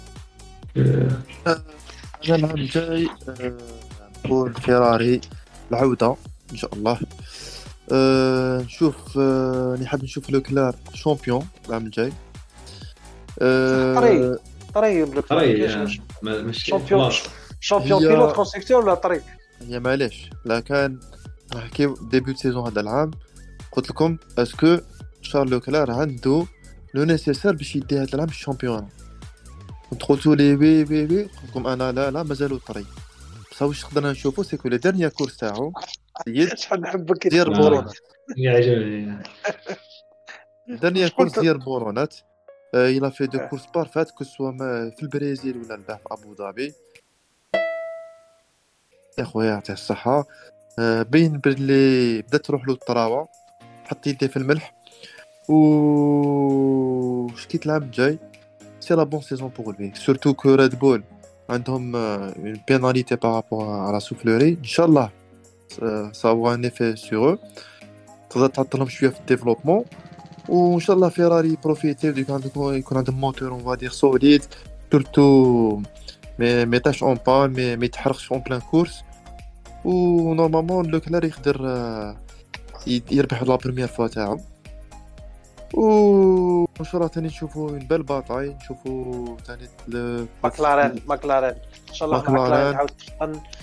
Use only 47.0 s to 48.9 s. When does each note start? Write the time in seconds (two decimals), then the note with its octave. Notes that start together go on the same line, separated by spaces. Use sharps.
47.54 E5